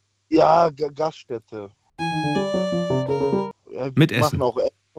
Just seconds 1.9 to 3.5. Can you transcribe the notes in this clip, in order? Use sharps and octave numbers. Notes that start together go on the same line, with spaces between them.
E3 G#5
D#3
D3
G3 D5
F#3
F3
C3
C#3 A#4
C#3
G3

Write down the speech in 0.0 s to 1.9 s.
Ja, G Gaststätte.